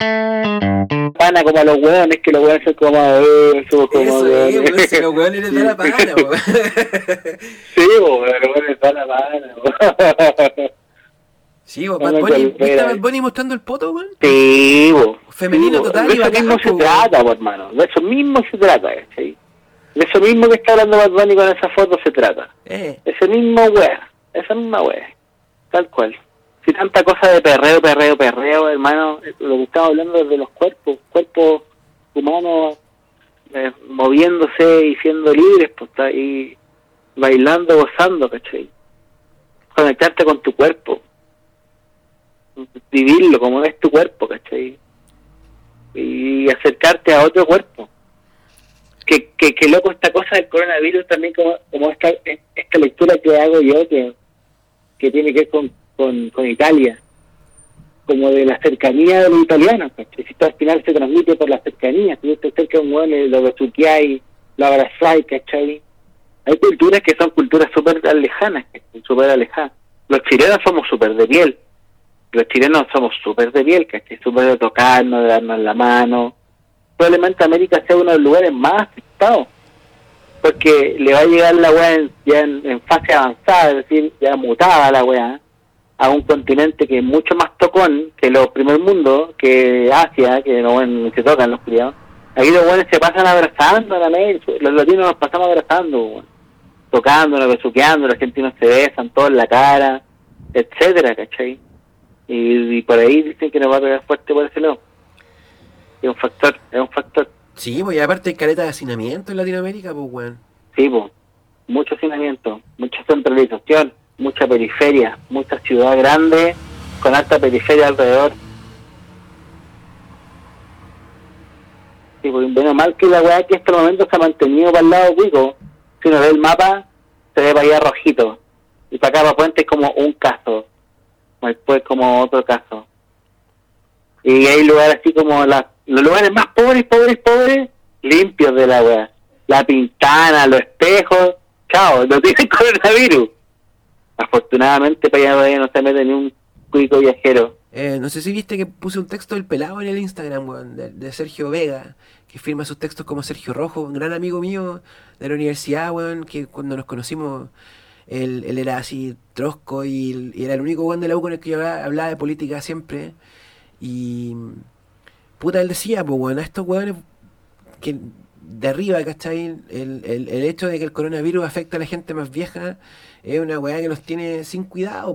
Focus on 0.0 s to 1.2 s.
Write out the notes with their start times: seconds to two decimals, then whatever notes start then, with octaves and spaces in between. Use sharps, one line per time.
0.01 A3
0.45 G#3
0.62 G2
0.91 D3